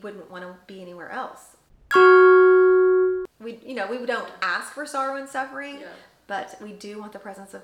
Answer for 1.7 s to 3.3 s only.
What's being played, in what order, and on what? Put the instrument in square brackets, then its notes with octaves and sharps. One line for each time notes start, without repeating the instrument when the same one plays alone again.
[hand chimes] F#4 C#6 F6 G#6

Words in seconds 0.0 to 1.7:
wouldn't want to be anywhere else.